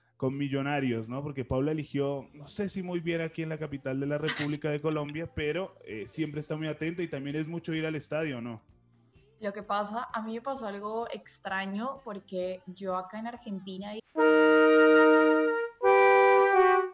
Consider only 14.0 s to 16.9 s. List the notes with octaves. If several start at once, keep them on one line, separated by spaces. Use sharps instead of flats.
D#4 A#4
G4 B4
F#4